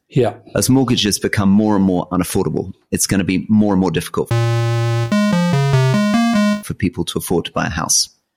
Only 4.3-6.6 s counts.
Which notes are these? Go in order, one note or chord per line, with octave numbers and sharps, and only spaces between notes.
A#2
G#3
F3
C#3
C3
G#3
A#3
G#3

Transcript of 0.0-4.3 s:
Yeah. As mortgages become more and more unaffordable, it's going to be more and more difficult